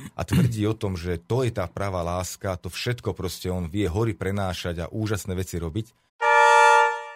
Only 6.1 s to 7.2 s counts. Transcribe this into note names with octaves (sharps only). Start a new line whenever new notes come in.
A#4 D5 A5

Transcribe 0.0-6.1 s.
a tvrdí o tom, že to je tá pravá láska, to všetko proste on vie hory prenášať a úžasné veci robiť.